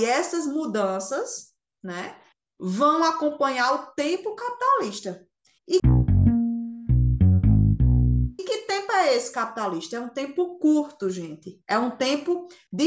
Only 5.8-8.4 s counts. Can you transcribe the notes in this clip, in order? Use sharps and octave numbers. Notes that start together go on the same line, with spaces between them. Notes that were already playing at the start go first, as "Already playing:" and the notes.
B1
F#1
A#3
B1
F#2
G#1
B1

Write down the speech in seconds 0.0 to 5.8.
essas mudanças, né? vão acompanhar o tempo capitalista. E